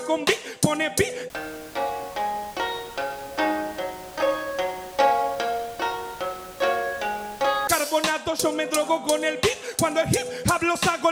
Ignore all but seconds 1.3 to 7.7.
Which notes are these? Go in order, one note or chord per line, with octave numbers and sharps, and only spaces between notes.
D#3
A#3 C#4 F#4
G#3
F#4 A#4
C#3
G#3 D#4 F#4
F#3
D#4 G#4 C#5
F#3
A#3 C#4
A#3
F#4 A#4
F#3
A#3 F#4 C#5
G#3
C#4 G#4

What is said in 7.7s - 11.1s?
carbonato. Yo me drogo con el beat. Cuando el hip hablo saco,